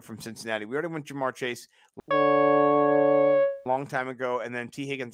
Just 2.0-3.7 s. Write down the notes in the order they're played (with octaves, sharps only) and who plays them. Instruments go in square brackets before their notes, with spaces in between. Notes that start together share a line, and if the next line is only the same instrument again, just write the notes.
[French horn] D3 [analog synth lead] C#5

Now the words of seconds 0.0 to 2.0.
from Cincinnati. We already went Ja'Marr Chase a